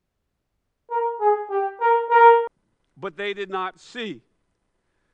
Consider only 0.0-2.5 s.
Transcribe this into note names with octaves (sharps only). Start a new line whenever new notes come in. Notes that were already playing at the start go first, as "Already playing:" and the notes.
A#4
G#4
G4
A#4
A#4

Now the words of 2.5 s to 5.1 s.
but they did not see.